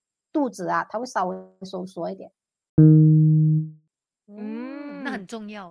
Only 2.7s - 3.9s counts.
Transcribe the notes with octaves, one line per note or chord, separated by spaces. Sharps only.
D#3